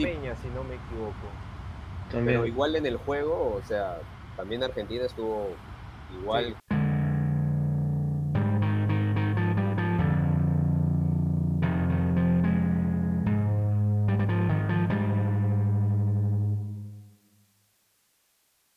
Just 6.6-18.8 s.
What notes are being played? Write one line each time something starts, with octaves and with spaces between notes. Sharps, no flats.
F2 D3 G#3
G#2 G3
D#3
D#3
D#3
F3
G3
F3
F2 D3
F2 C3 D#3
D#3
F3
G#3
G#2
G3
G3
F3
D#3
F3
G#2 G3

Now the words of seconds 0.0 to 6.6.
Peña, si no me equivoco. pero También. igual en el juego, o sea, también Argentina estuvo igual